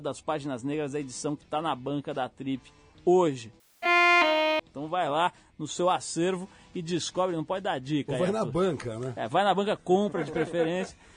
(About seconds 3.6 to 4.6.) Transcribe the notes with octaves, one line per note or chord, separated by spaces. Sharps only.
F4
D#4